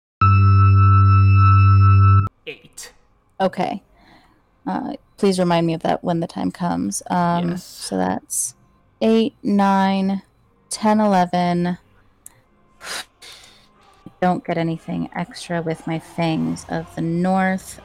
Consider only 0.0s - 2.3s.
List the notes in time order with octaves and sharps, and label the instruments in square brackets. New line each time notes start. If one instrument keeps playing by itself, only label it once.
[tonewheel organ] G2 E6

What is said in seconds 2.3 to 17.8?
eight. Okay. Uh, please remind me of that when the time comes. Um, Yes. So that's 8, 9, 10, 11. Don't get anything extra with my Fangs of the North.